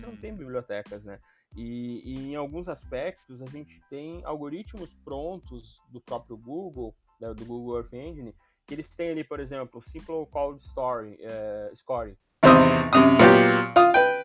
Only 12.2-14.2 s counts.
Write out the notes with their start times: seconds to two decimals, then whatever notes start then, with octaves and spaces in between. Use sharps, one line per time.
12.43 G#1 E2 C3 C5 E5 D#6
12.93 F#2 C3 D#6
13.19 A#2 F#3 B3 F4 G4
13.76 F4 D#6
13.94 B4 G5